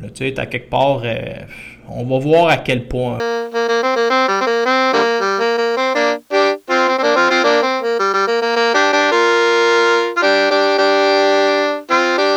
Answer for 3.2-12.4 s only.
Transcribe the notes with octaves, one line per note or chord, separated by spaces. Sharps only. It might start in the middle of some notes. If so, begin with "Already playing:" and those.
Already playing: A#3
A#3
A#3
C4
A#3
C4
G3
C4
A#3
C4
D3 G3 A#3
G3
A#3
A#3
C4
A#3 D4
D4 G4
C4 F4
C4
C4
A#3 D4
C4 F4
C4 F4
A#3 D4
C4
A#3
G3
G3
A#3
A#3
A#3
D4 G4
D4 G4
F4 A#4
F4
D4 G4
D4 G4
D4 G4
C4 F4
D4 G4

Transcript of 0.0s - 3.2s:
Tu sais, à quelque part, euh, on va voir à quel point,